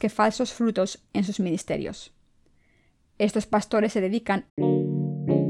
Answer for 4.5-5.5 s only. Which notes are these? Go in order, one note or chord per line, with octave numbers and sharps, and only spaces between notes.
D3 F#3 A#3
D3 F3 G#3 C#4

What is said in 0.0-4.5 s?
que falsos frutos en sus ministerios. Estos pastores se dedican